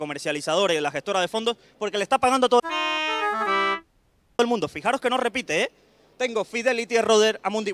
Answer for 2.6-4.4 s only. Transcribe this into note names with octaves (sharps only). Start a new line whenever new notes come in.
E4
D#4 F4
A4
G#4
A3 A4
G#4
G3 E4 G4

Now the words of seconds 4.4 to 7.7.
el mundo. Fijaros que no repite, ¿eh? Tengo Fidelity, Roder, Amundi,